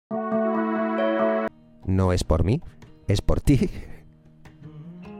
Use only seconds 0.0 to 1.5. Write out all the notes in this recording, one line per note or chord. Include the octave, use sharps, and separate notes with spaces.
A3 F#4
A3
E4
A3
A3 F#4
C#5
E4
A3